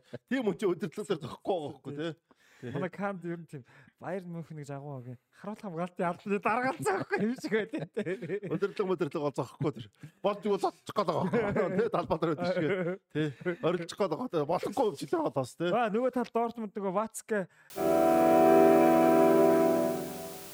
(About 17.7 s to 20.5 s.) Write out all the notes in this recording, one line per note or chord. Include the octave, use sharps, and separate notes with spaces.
E2 G2 D3 F#3 G3 E4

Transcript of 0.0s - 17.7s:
Тийм үн чи өдөртлөөр зөхгүй байгаа байхгүй тий. Манай канд ер нь тийм Баяр Мюнхенийг жагуу гэх харуулах хамгаалтын албаны даргаалцсан байхгүй юм шиг байдаг тий. Өдөрлөг өдөрлөг олзоохгүй тэр. Болж юу цоцчих гээд байгаа тий талбай дээр байдаг шиг тий. Орилчих гээд байгаа болохгүй юм чилээ болоос тий. Аа нөгөө тал Дортмунд нөгөө Вацке